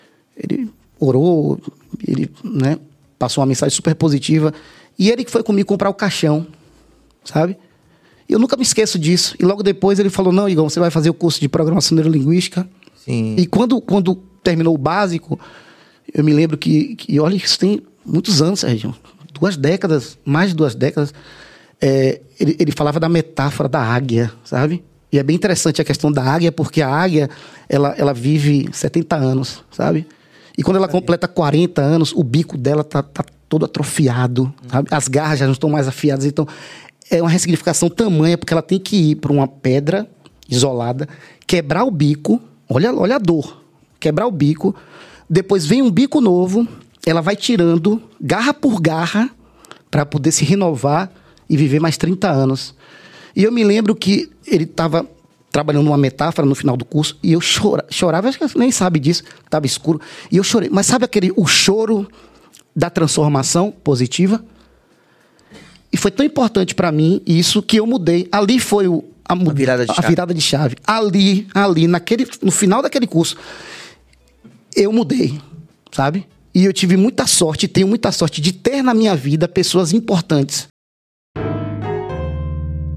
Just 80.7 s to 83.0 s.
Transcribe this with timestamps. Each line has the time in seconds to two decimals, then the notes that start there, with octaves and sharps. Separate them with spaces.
81.36 G#1 D3 D#3 A#3 E4
81.82 F#4 G#4 A#5
82.09 D#2 C#3 C5